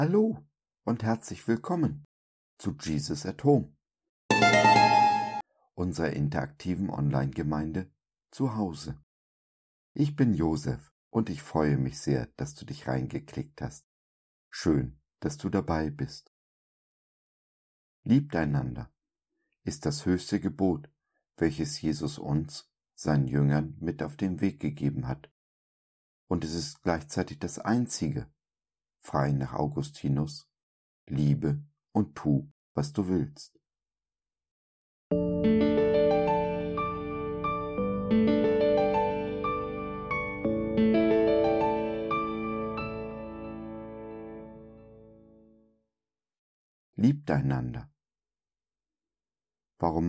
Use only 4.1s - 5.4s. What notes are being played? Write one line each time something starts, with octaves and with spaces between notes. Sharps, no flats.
A5
F5
D#5
A5
G#5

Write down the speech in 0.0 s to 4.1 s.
Hallo und herzlich willkommen zu Jesus at Home,